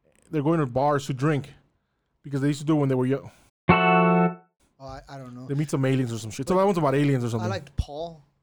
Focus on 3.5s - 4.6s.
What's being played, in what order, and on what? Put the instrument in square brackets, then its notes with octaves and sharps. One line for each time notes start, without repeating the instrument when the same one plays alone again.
[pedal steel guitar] F3 F#4 A4 E5 F#5